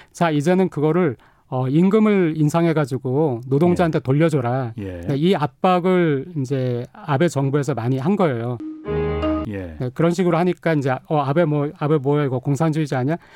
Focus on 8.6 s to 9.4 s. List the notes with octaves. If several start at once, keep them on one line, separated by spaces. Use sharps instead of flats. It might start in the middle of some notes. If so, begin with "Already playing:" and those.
Already playing: D#4
D#2 D#3 G#3
D#4 D#5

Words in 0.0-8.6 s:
자 이제는 그거를 어, 임금을 인상해가지고 노동자한테 예. 돌려줘라. 예. 네, 이 압박을 이제 아베 정부에서 많이 한 거예요.